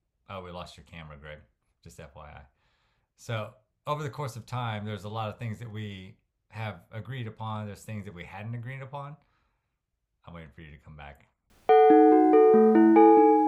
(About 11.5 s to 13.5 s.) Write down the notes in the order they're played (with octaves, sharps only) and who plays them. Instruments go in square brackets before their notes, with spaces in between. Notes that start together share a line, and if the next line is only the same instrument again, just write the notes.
[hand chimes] A4 F#5
D#4
F#4
A4
A3
E4
A4 G#5
D#4